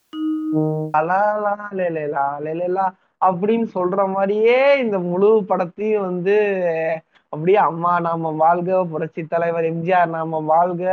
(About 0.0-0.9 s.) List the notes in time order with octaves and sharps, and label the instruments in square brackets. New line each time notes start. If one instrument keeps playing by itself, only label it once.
[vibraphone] D#4
[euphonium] D#3